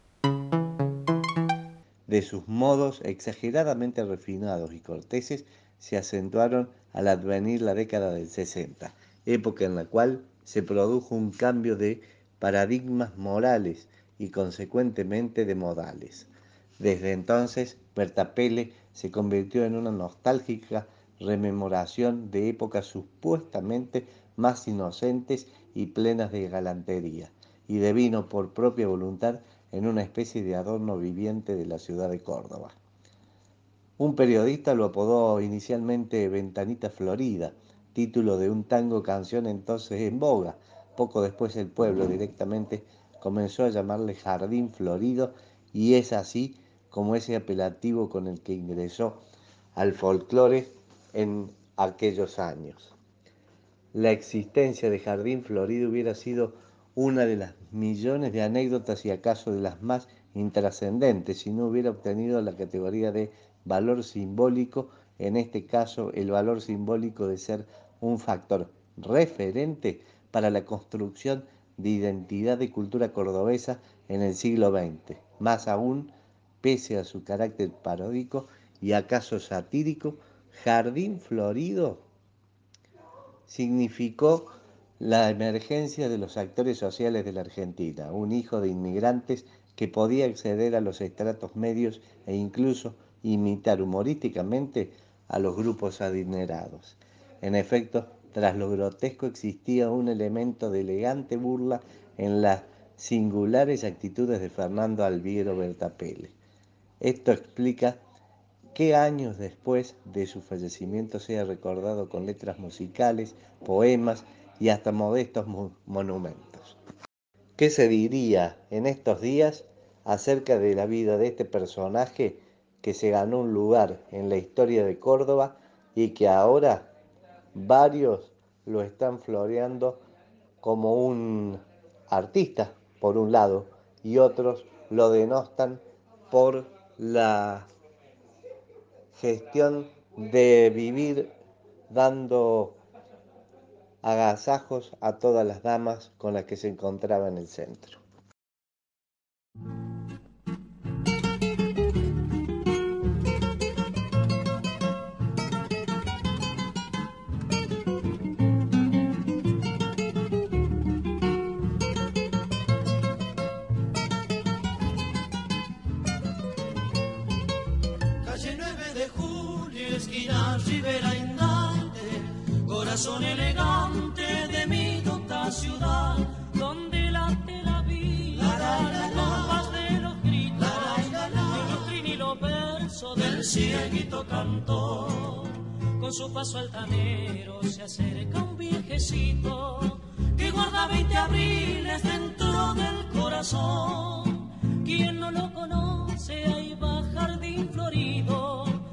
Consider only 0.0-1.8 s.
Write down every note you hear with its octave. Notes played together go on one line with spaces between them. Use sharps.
C#3 B5
E3
C#3
E3 C6
C6
C#6
E3
G5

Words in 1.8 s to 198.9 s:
de sus modos exageradamente refinados y corteses se acentuaron al advenir la década del 60, época en la cual se produjo un cambio de paradigmas morales y consecuentemente de modales. Desde entonces, Berta Pele se convirtió en una nostálgica rememoración de épocas supuestamente más inocentes y plenas de galantería, y devino por propia voluntad en una especie de adorno viviente de la ciudad de Córdoba. Un periodista lo apodó inicialmente Ventanita Florida, título de un tango canción entonces en boga. Poco después el pueblo directamente comenzó a llamarle Jardín Florido y es así como ese apelativo con el que ingresó al folclore en aquellos años. La existencia de Jardín Florido hubiera sido una de las millones de anécdotas y acaso de las más intrascendentes si no hubiera obtenido la categoría de valor simbólico, en este caso el valor simbólico de ser un factor referente para la construcción de identidad y cultura cordobesa en el siglo XX, más aún pese a su carácter paródico y acaso satírico, Jardín Florido significó la emergencia de los actores sociales de la Argentina, un hijo de inmigrantes que podía acceder a los estratos medios e incluso imitar humorísticamente a los grupos adinerados. En efecto, tras lo grotesco existía un elemento de elegante burla en las singulares actitudes de Fernando Alviero Bertapele. Esto explica que años después de su fallecimiento sea recordado con letras musicales, poemas y hasta modestos monumentos. ¿Qué se diría en estos días acerca de la vida de este personaje que se ganó un lugar en la historia de Córdoba y que ahora varios lo están floreando como un artista, por un lado, y otros lo denostan por la gestión de vivir dando agasajos a todas las damas con las que se encontraba en el centro. Cieguito cantor. Con su paso altanero se acerca un viejecito que guarda 20 abriles dentro del corazón. Quien no lo conoce, ahí va jardín florido